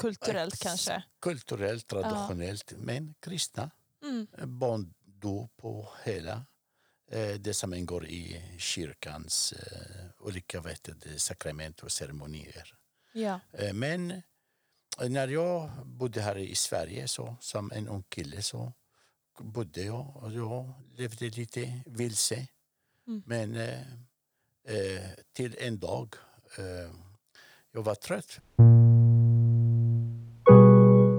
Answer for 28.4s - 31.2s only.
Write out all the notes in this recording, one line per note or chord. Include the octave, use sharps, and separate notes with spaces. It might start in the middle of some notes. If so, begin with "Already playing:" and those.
A#2
B2 G3 G#4 B4 C#6